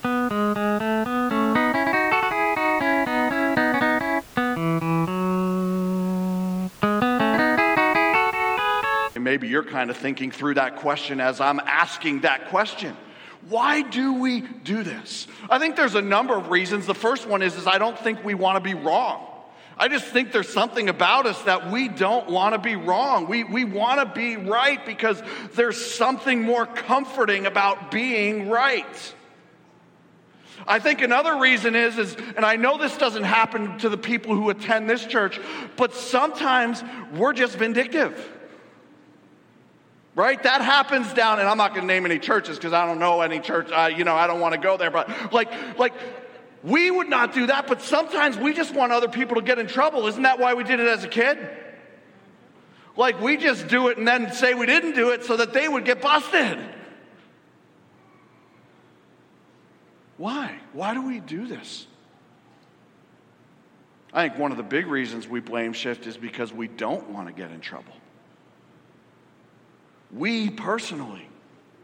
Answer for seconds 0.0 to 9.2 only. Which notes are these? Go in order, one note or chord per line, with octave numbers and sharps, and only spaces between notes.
B3
G#3
G#3
A3
B3
A3 C#4
B3 D#4
C#4 E4
E4
D#4 F#4
F#4 A4
F#4
E4 G#4
D#4 F#4
C#4 E4
B3 D#4
C#4 E4
B3 D#4
C#4
B3 D#4
C#4 E4
B3
E3
E3
F#3
G#3
B3
A3 C#4
E4
B3 D#4
E4 G#4
D#4 F#4
E4 G#4
F#4 A4
F#4 A4
G#4 B4
A4 C#5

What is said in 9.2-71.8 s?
And Maybe you're kind of thinking through that question as I'm asking that question. Why do we do this? I think there's a number of reasons. The first one is, is I don't think we want to be wrong. I just think there's something about us that we don't want to be wrong. We, we want to be right because there's something more comforting about being right. I think another reason is, is, and I know this doesn't happen to the people who attend this church, but sometimes we're just vindictive. Right? That happens down, and I'm not going to name any churches because I don't know any church. Uh, you know, I don't want to go there. But like, like we would not do that. But sometimes we just want other people to get in trouble. Isn't that why we did it as a kid? Like we just do it and then say we didn't do it so that they would get busted. Why? Why do we do this? I think one of the big reasons we blame shift is because we don't want to get in trouble. We personally